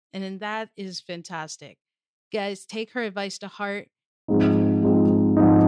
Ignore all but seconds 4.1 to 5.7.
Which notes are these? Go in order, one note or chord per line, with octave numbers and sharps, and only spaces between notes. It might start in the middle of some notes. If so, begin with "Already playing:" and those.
G#2 F3 G#3 C4 D#4
G#2 F3 G#3 C4 D#4
G#2 F3 G#3 C4 D#4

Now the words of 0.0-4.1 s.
And then that is fantastic. Guys, take her advice to heart.